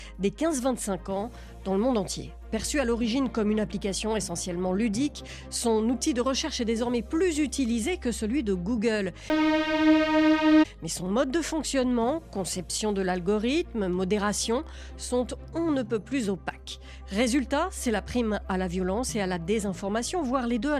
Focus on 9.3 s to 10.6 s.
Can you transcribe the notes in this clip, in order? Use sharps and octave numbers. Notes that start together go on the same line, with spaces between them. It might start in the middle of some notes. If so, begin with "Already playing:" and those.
Already playing: D#4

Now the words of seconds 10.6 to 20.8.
Mais son mode de fonctionnement, conception de l'algorithme, modération, sont on ne peut plus opaques. Résultat, c'est la prime à la violence et à la désinformation, voire les deux à